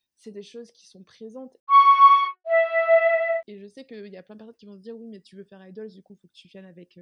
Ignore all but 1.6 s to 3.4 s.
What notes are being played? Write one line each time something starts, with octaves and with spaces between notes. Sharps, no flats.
C#6
E5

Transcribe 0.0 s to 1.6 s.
c'est des choses qui sont présentes.